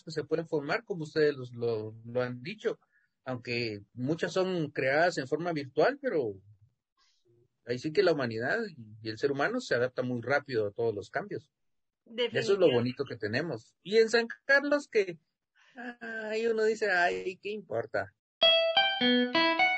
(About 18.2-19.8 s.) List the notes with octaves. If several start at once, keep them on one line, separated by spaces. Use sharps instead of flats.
E5
G5
B3
E4
F#5